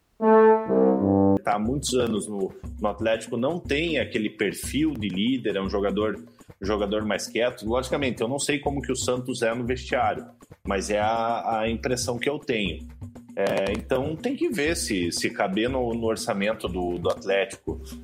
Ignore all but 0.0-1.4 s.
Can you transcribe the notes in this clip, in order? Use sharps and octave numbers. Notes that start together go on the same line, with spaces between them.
A3
C2
G2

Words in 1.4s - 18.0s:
estar há muitos anos no, no Atlético, não tem aquele perfil de líder, é um jogador jogador mais quieto. Logicamente, eu não sei como que o Santos é no vestiário, mas é a, a impressão que eu tenho. É, então tem que ver se, se caber no, no orçamento do, do Atlético